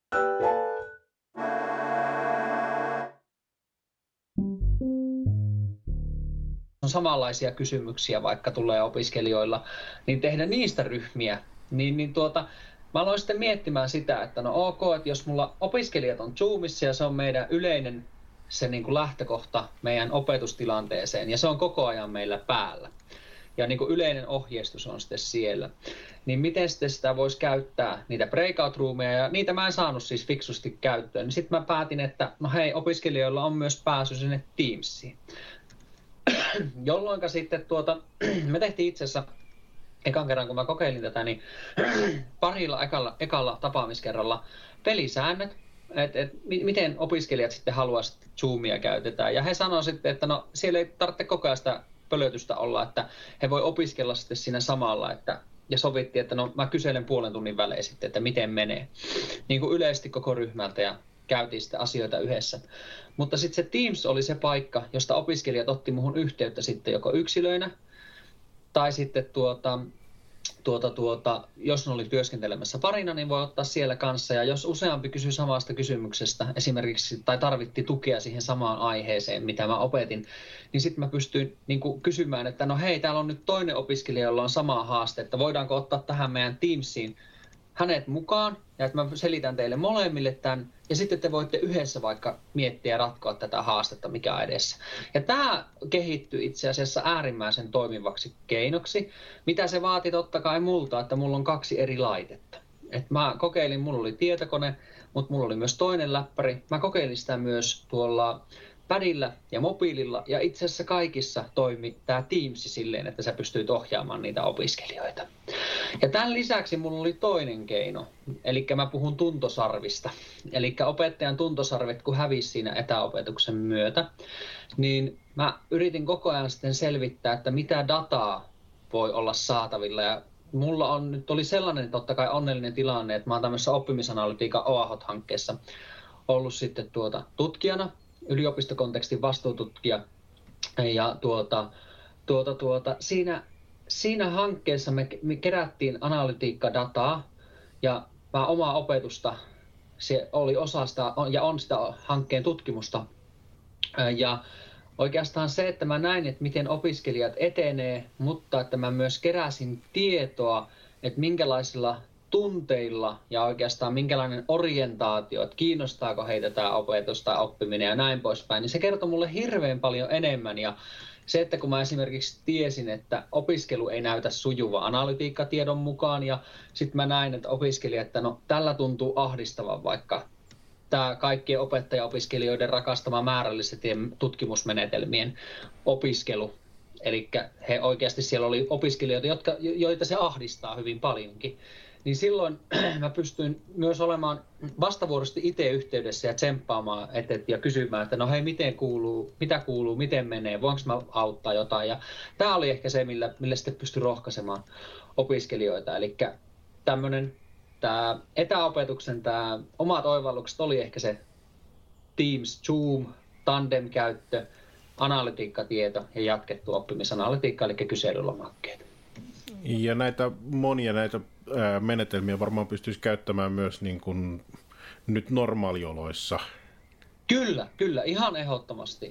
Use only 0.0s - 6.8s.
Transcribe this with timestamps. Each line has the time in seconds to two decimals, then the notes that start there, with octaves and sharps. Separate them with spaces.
0.12 G4 B4 D5 G5 E6 F#6
0.40 A4 B4 D5 F5 G#5 A5
1.36 C#3 A3 A#3 D4 E4 F#4
4.38 G3
4.60 G1
4.81 C4
5.26 G#2
5.87 D1